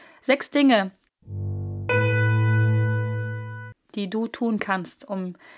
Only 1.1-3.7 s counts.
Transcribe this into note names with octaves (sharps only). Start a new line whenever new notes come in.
G1
A2 B4 D#7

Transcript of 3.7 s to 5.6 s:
die du tun kannst, um